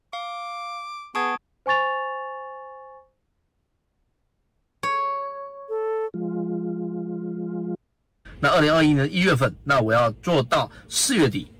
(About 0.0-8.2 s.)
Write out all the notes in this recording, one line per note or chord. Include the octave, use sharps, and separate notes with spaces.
F5 D6
B3 G#4 A5 C#6 D#6 G#6 D7
C5 G#5 C#6 A6 F7
C#5
A4
F3 G#3 F4